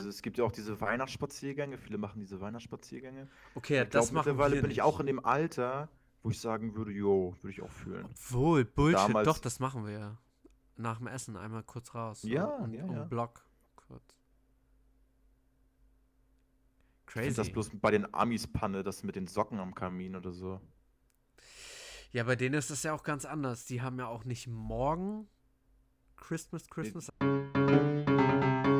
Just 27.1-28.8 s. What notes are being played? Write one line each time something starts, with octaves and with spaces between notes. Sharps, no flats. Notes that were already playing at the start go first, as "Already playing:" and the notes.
C#3
C#3
C#3
D3
C#3
C3
C#3
C3
C#3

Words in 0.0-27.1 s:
diese, es gibt ja auch diese Weihnachtsspaziergänge, viele machen diese Weihnachtsspaziergänge. okay, ich das glaube, machen mittlerweile bin ich auch in dem Alter, wo ich sagen würde, jo, würde ich auch fühlen. Obwohl, Bullshit, Damals- doch, das machen wir ja. Nach dem Essen einmal kurz raus. Ja, um, ja, ja. Block kurz. Ich Crazy. das bloß bei den Amis Panne, das mit den Socken am Kamin oder so. Ja, bei denen ist das ja auch ganz anders. Die haben ja auch nicht morgen Christmas, Christmas.